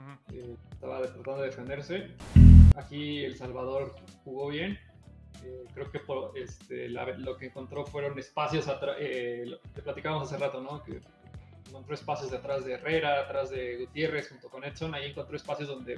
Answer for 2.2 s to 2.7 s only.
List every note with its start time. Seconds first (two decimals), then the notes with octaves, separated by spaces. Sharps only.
2.36 E1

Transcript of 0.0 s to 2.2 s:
Eh, estaba tratando de defenderse.